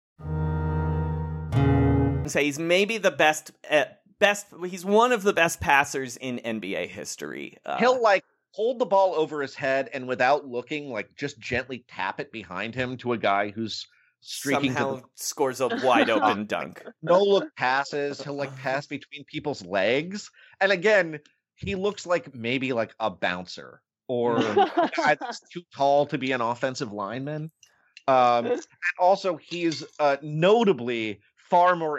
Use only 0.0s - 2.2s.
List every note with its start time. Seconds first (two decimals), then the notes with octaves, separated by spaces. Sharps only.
0.22 E2 D#3
1.52 E2 A#2 C#3